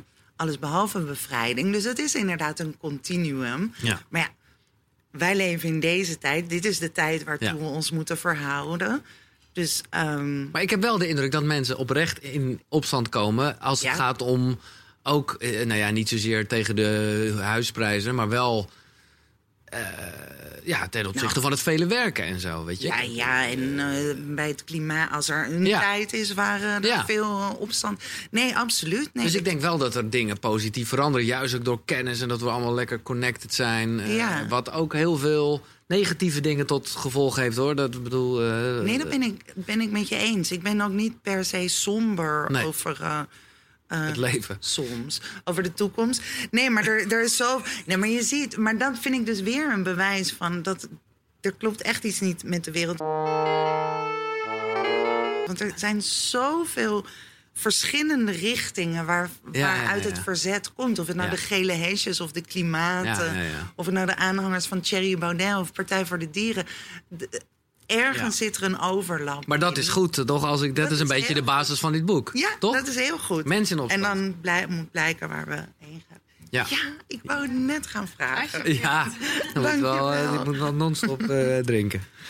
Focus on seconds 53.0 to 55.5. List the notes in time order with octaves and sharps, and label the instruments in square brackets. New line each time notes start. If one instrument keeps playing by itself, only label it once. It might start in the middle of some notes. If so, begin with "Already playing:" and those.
Already playing: [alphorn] D#3
[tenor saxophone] A4
G#4
A4
[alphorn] A2
[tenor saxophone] G4
[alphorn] A#2 [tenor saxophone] G#4
[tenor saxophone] A4
G#4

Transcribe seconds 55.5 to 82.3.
Want er zijn zoveel verschillende richtingen waar, Ja, waaruit ja. het verzet komt. Of het nou de gele hesjes of de klimaat. Of het nou de aanhangers van Thierry Baudet of Partij voor de Dieren. De- ergens Ja. zit er een overlap. Maar dat in. is goed, toch? Als ik, dat, Dat is een is beetje de basis van dit boek. Ja, toch? dat is heel goed. Mensen in En dan blij, moet blijken waar we heen gaan. Ja. Ja, ik wou het net gaan vragen. Ja, dan moet wel, eh, ik moet wel non-stop eh, drinken.